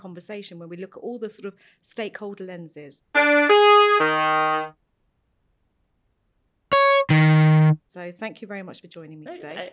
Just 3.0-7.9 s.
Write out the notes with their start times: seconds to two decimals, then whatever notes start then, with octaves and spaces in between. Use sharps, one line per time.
3.15 D4
3.49 G#4
3.99 D#3
6.73 C#5
7.10 D#3